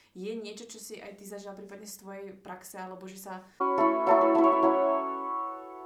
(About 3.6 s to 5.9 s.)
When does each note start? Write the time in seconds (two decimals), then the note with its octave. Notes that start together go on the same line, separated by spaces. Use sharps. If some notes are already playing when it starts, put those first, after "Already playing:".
Already playing: C#4 F#4 B4
3.78 A3 E4 A4
4.07 F#3 A3 E4 A4
4.21 B4
4.35 A3 E4 E5
4.44 C#5
4.52 E5
4.62 F#3 C#4 E4 F#5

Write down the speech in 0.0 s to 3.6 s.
Je niečo, čo si aj ty zažila prípadne z tvojej praxe, alebo že sa